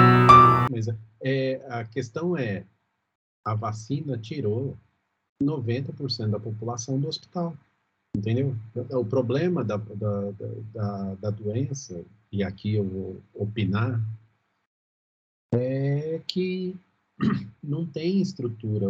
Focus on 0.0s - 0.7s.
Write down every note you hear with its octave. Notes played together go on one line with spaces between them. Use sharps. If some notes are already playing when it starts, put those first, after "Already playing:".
Already playing: B2 F#3 E6
D6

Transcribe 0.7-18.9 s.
mas é, a questão é: a vacina tirou 90% da população do hospital. Entendeu? O problema da, da, da, da doença, e aqui eu vou opinar, é que não tem estrutura